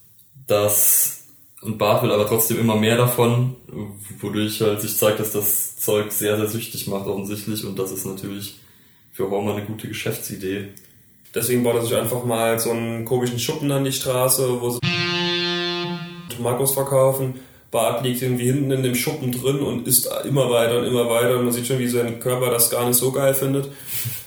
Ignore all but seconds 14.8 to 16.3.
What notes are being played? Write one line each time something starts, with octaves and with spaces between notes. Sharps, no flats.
F3